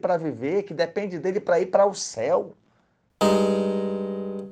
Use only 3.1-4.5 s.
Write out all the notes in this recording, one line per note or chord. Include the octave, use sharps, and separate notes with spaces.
G2 G#3 D#4